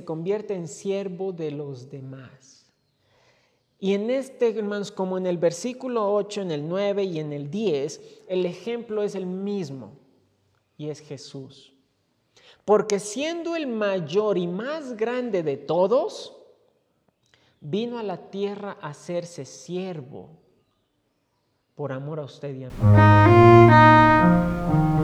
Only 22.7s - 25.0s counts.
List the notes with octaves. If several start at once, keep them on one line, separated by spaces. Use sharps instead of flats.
G#2
D#4
A#2 F4
D#4
F3
D#3